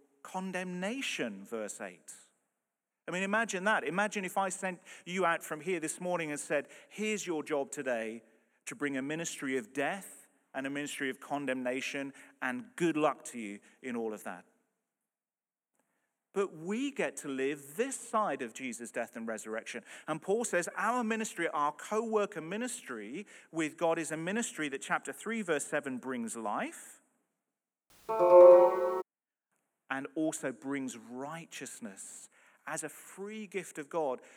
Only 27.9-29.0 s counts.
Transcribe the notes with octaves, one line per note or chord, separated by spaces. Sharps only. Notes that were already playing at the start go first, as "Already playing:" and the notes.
A3
F3
F3
F#3
F#3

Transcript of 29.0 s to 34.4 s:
and also brings righteousness as a free gift of God.